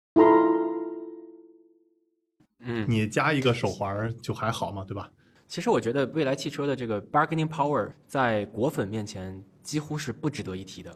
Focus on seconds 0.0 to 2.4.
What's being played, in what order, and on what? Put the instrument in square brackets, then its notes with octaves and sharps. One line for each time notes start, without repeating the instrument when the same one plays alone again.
[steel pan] E4 F4 A4 A#5 C6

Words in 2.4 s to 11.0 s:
嗯，你加一个手环就还好嘛，对吧？其实我觉得未来汽车的这个 bargaining power 在果粉面前几乎是不值得一提的。